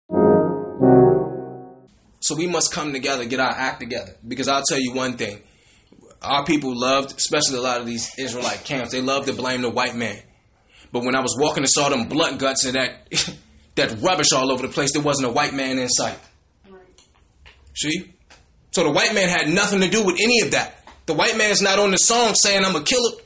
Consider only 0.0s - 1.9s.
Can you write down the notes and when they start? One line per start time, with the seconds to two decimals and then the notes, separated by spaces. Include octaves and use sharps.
0.11 G#1 F#2 F3 G#3 D#4
0.78 C2 C3 D#3 F#3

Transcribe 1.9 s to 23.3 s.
So we must come together, get our act together. Because I'll tell you one thing our people loved, especially a lot of these Israelite camps, they love to blame the white man. But when I was walking and saw them blood guts and that that rubbish all over the place, there wasn't a white man in sight. See? So the white man had nothing to do with any of that. The white man's not on the song saying I'm a killer.